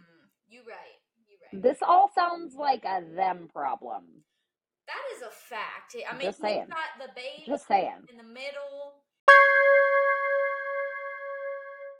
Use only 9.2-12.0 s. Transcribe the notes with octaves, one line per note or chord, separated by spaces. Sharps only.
C#5 C#6 G6 G#6 C7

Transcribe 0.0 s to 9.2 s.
Mm, you right, you right. This all sounds like a them problem. That is a fact. I mean, Just we've saying. got the babe Just saying. in the middle.